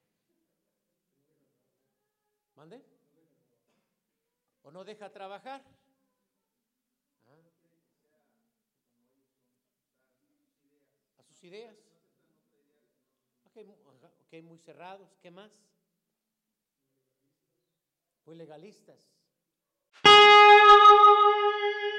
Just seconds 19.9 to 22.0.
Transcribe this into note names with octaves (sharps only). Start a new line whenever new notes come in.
G#4 D#6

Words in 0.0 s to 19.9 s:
¿Mande? ¿O no deja trabajar? ¿Ah? A sus ideas. Ok, muy cerrados. ¿Qué más? Muy legalistas.